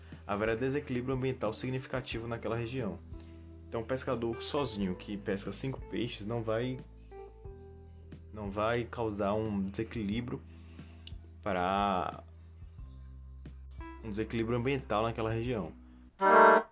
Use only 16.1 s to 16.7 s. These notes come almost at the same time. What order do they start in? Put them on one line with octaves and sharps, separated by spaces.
G3 D#4 A#3 A3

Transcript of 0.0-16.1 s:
haverá desequilíbrio ambiental significativo naquela região. Então, um pescador sozinho que pesca cinco peixes não vai não vai causar um desequilíbrio para um desequilíbrio ambiental naquela região.